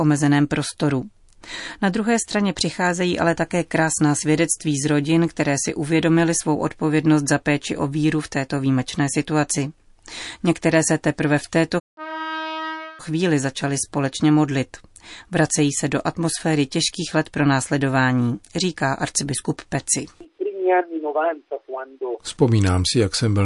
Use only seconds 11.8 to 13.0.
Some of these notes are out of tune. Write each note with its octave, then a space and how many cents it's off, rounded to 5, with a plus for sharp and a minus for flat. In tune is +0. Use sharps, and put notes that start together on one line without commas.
D#4 +35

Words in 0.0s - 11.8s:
omezeném prostoru. Na druhé straně přicházejí ale také krásná svědectví z rodin, které si uvědomili svou odpovědnost za péči o víru v této výjimečné situaci. Některé se teprve v této